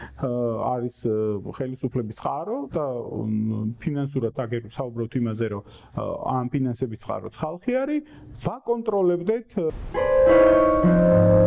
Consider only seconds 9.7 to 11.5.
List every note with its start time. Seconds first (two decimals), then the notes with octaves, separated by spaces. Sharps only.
9.94 G#4 A4 B4 C5 D5
10.26 D#4 E4 G#4 B4 C#5 F5
10.47 C#6 G6
10.83 F3 C4 D4 D#4
11.11 G#2